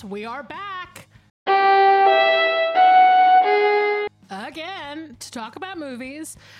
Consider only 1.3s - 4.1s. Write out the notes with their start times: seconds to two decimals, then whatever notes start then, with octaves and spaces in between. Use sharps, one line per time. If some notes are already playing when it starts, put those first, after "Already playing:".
1.47 G4
2.09 E5
2.75 F#5
3.45 G#4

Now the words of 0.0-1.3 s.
We are back